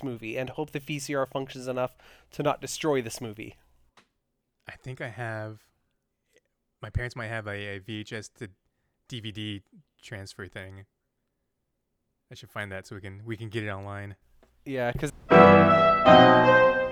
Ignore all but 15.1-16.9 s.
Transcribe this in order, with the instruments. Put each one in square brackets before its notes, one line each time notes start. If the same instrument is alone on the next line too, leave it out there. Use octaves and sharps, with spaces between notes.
[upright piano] G2 E3 B3 E4 [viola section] E5
[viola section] E5
[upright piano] B2 F#3 C4 D#4 [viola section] D#5
[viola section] C5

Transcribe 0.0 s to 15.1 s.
movie and hope the VCR functions enough to not destroy this movie. I think I have. My parents might have a, a VHS to DVD transfer thing. I should find that so we can we can get it online. Yeah, because